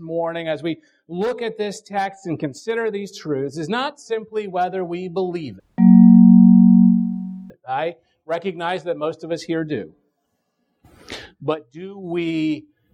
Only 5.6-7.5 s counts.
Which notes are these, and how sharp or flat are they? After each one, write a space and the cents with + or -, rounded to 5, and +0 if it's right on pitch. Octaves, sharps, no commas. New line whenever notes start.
F#3 +15 A#3 +0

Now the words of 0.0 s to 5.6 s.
morning as we look at this text and consider these truths is not simply whether we believe